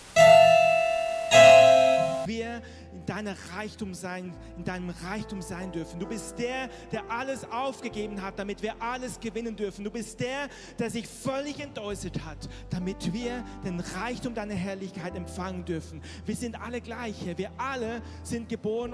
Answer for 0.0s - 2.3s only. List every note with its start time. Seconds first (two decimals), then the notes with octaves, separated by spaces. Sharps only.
0.16 E5 F5 A5
1.31 C4 E5 F5 G#5 A#5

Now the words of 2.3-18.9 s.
wir in deiner Reichtum sein, in deinem Reichtum sein dürfen. Du bist der, der alles aufgegeben hat, damit wir alles gewinnen dürfen. Du bist der, der sich völlig entäußert hat, damit wir den Reichtum deiner Herrlichkeit empfangen dürfen. Wir sind alle gleich, Herr. Wir alle sind geboren